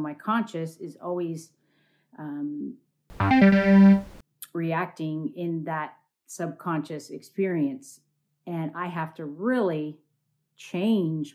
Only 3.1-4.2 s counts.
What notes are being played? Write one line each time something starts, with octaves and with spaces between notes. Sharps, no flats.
G2
C4
G3
G3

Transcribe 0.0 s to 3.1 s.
my conscious is always um,